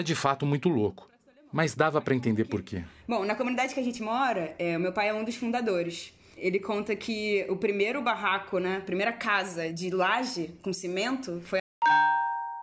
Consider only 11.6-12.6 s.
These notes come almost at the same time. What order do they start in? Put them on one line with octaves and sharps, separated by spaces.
A#5 G6 G5